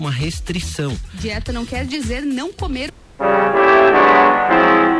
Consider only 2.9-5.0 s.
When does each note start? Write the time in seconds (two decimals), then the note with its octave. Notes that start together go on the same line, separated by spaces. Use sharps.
3.20 F2 C#3 G3
3.54 A#2 A3 C#4 E4 G4
3.92 D#3 F#3 G#3 B3 D4 F#4
4.49 F3 F#3 G#3 C4 E4 F#4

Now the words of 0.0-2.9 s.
uma restrição. Dieta não quer dizer não comer